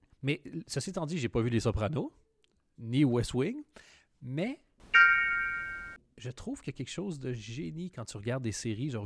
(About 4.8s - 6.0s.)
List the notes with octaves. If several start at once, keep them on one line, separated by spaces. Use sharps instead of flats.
F6 G6 A#6 C#7 D7 F7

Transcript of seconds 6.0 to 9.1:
je trouve qu'il y a quelque chose de génie quand tu regardes des séries, genre